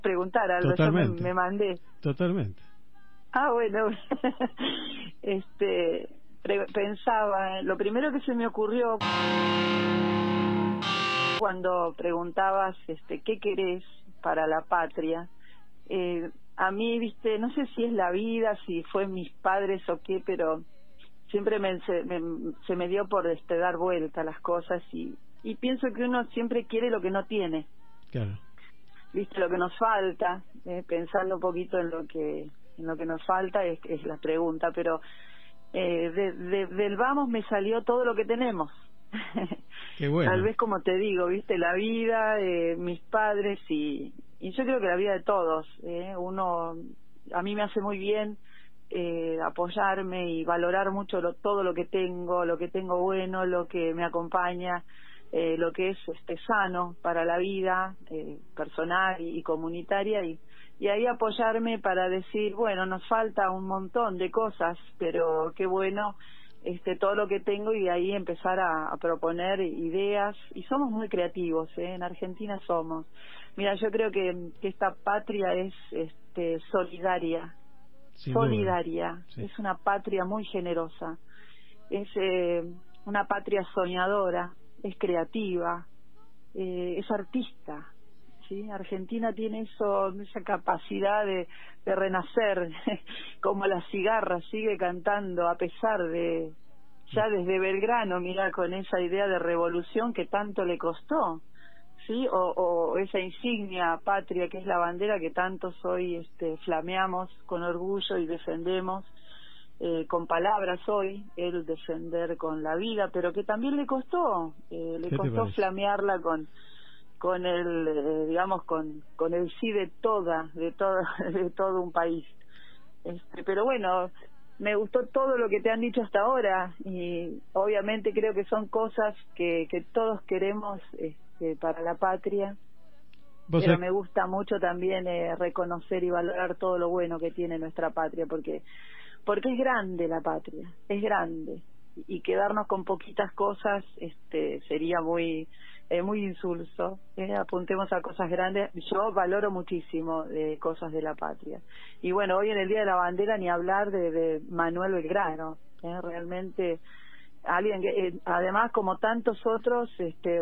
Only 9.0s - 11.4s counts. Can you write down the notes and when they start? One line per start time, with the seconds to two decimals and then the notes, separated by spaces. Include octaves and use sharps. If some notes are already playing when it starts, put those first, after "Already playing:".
9.01 G#2 F3
10.82 F3 G4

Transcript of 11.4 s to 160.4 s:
cuando preguntabas, este, ¿qué querés para la patria? Eh, a mí, viste, no sé si es la vida, si fue mis padres o qué, pero siempre me, se, me, dio por este dar vuelta las cosas y, y pienso que uno siempre quiere lo que no tiene. Claro. Viste, lo que nos falta, eh, pensando un poquito en lo que en lo que nos falta es, es la pregunta, pero eh, de, del vamos me salió todo lo que tenemos. Tal vez como te digo, viste, la vida, eh, mis padres y, y yo creo que la vida de todos. Eh, uno, a mí me hace muy bien eh, apoyarme y valorar mucho lo, todo lo que tengo, lo que tengo bueno, lo que me acompaña, eh, lo que es este sano para la vida eh, personal y, comunitaria y ahí apoyarme para decir, bueno, nos falta un montón de cosas, pero qué bueno este todo lo que tengo y ahí empezar a, proponer ideas. Y somos muy creativos ¿eh? en Argentina somos. Mira yo creo que, que esta patria es este solidaria. Solidaria. Es una patria muy generosa. Es eh, una patria soñadora es creativa eh, es artista ¿sí? Argentina tiene eso, esa capacidad de, de renacer, como la cigarra sigue cantando a pesar de, ya desde Belgrano, mira, con esa idea de revolución que tanto le costó, ¿sí? O, o esa insignia patria que es la bandera que tantos hoy este, flameamos con orgullo y defendemos. Eh, con palabras hoy, el defender con la vida, pero que también le costó, eh, le costó flamearla con con el eh, digamos con con el sí de toda de toda de todo un país. Este pero bueno me gustó todo lo que te han dicho hasta ahora y obviamente creo que son cosas que que todos queremos este, para la patria. Pero me gusta mucho también eh, reconocer y valorar todo lo bueno que tiene nuestra patria porque porque es grande la patria es grande. Y quedarnos con poquitas cosas este sería muy es muy insulso. Eh, apuntemos a cosas grandes. Yo valoro muchísimo de cosas de la patria. Y bueno, hoy en el Día de la Bandera ni hablar de, de Manuel Belgrano. Eh, realmente alguien que, eh, además como tantos otros, este,